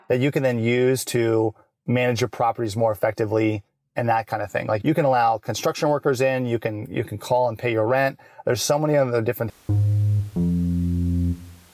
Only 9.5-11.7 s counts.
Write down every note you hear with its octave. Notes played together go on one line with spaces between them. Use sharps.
G#2
F2